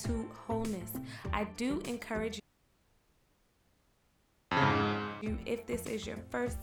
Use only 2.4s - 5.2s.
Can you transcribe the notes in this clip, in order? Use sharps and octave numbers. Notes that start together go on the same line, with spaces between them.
F2
C#3
G#2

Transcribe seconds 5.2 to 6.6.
you, if this is your first